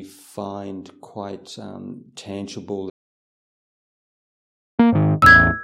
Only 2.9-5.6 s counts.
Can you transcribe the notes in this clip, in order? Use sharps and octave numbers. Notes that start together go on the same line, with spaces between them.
A#3
G#2 D#3
A1 E2 A2 E6 G#6